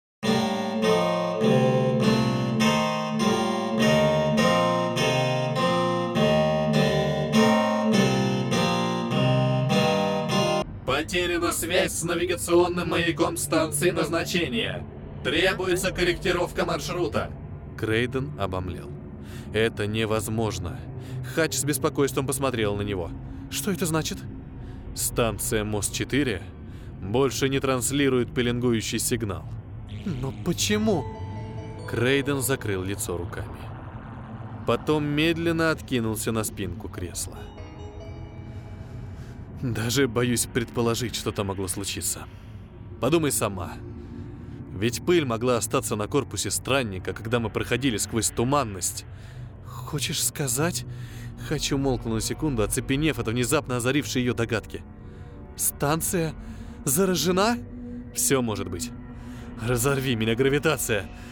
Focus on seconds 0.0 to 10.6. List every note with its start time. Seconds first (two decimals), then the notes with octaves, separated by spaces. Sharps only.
0.23 A2 G3 A#3 D4
0.82 A2 F3 A3 D#4
1.41 D2 C3 G3
2.00 C2 A#2 A3 D4
2.60 D#3 A3 D#4 A4 C5
3.20 A2 G3 A#3 F4
3.78 D#2 D3 A3 D#4 A#4
4.37 A#2 F3 C4 D#4 A#4
4.96 C3 D#3 A#3 D#4 A4
5.56 A#2 F3 C4
6.15 D#2 D#3 A3
6.73 D#2 D3 G3 D4
7.33 A2 A3 C4 D#4 A#4
7.92 C2 A#2 G3 D4 A4
8.51 A#2 F3 A#3 D4 G4
9.11 C2 C3 D#3
9.70 G2 D#3 G3 A#3 D4
10.29 D#3 G3 D4 F4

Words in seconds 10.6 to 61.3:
«Потеряна связь с навигационным маяком станции назначения. Требуется корректировка маршрута». Крейден обомлел. «Это невозможно!» Хач с беспокойством посмотрел на него. «Что это значит?» «Станция Мост-4 больше не транслирует пеленгующий сигнал». «Но почему?» Крейден закрыл лицо руками. Потом медленно откинулся на спинку кресла. Даже боюсь предположить, что там могло случиться. Подумай сама. Ведь пыль могла остаться на корпусе странника, когда мы проходили сквозь туманность. Хочешь сказать? Хочу молкнуть на секунду, оцепенев от внезапно озарившей ее догадки. Станция заражена? Все может быть. Разорви меня, гравитация.